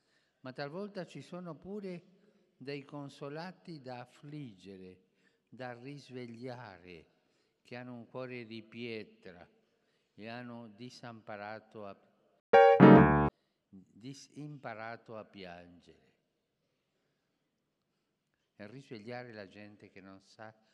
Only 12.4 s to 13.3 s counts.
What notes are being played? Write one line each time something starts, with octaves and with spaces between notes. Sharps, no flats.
A#4 C#5 G5
C#3 F#3 G3 A#3 D#4 A4
D2